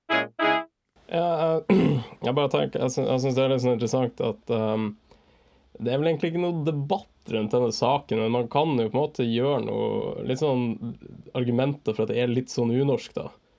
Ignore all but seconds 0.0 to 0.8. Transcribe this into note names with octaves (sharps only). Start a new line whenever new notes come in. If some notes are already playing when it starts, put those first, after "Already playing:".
A#2 G#3 C#4 E4 G#4
C#3 G#3 D#4 E4 G#4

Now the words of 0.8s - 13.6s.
Ja, jeg, jeg bare tenker Jeg syns, det er litt sånn interessant at um, det er vel egentlig ikke noe debatt rundt denne saken, men man kan jo på en måte gjøre noe Litt sånn argumenter for at det er litt sånn unorsk, da.